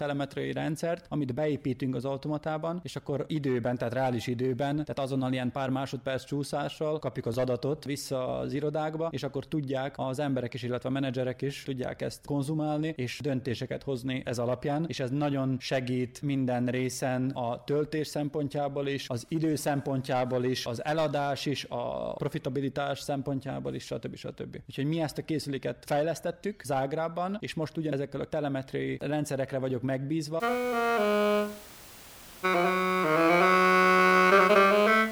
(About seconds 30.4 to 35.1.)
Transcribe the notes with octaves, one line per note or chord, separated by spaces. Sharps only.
A#3
B3
A#3
G#3
F#3
F3
F#3
D#3
E3
F3
F#3
G3
F#3
G#3
G3
G#3
A3